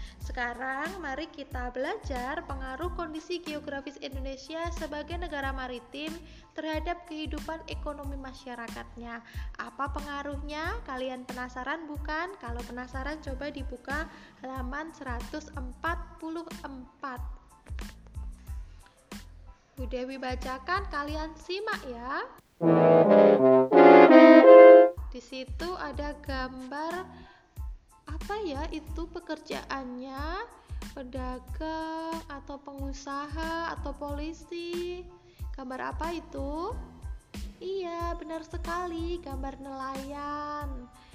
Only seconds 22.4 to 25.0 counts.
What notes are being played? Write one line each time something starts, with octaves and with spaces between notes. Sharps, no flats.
E2 A2 D#3 E3
G2 F3 G3 G#3
C3
F3 C#4 D4 F4 F#4 G#4
C4 D#4 E4
E4 F4 G#4 C5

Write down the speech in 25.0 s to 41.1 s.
Di situ ada gambar apa ya? Itu pekerjaannya pedagang atau pengusaha atau polisi. Gambar apa itu? Iya, benar sekali, gambar nelayan.